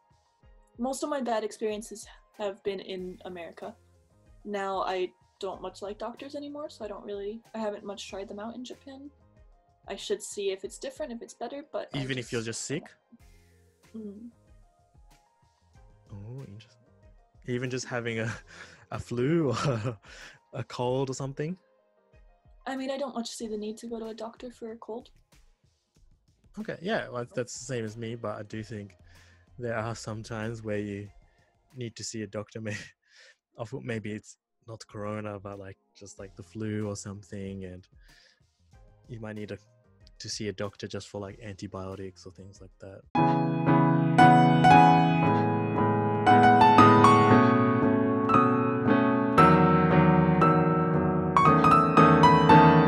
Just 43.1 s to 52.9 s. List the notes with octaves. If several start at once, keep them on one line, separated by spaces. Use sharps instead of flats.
C#3 E3 B3 G#5
C#3 E3 B3
C#3 E3 B3 F#5
F#5
C#3 E3 B3 G#5
A2 G#3 B3
A2 G#3 B3
A2 G#3 B3 F#5
F#5
A5
A2 G#3 B3 D#6
C#6
B2 A3 C#4
B2 A3 C#4
E6
B2 A3 C#4 D#6
B2 A3 C#4
E2 D#3 F#3 E6
E2 D#3 F#3
E2 D#3 F#3 E6
E2 D#3 F#3
C#6
E2 D#3 A3 C#4 D#6
D#6
E6
E2 D#3 A3 C#4 D#6
B5
E2 D#3 A3 C#4 A5